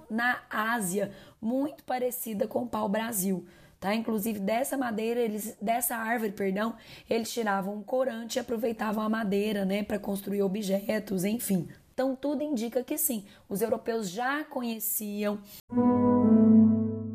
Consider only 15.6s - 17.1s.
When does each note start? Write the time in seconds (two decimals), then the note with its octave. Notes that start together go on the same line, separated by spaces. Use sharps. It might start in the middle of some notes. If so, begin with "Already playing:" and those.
15.74 G#2 B3
16.21 A3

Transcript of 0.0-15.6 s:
na Ásia, muito parecida com o pau-brasil. Tá? Inclusive dessa madeira, eles, dessa árvore, perdão, eles tiravam um corante e aproveitavam a madeira, né, para construir objetos, enfim. Então tudo indica que sim, os europeus já conheciam